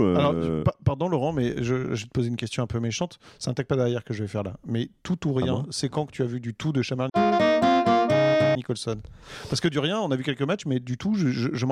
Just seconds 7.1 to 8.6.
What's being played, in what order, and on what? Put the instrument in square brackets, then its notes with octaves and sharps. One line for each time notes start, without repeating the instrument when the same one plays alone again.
[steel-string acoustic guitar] G#3 [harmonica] F4
[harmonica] F4
[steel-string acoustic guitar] A#3 [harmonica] D#4
[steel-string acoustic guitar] C4 [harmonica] F4
[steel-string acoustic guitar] A#3 [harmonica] F4
[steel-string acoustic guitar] C#3 [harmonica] D#4
[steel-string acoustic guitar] C#3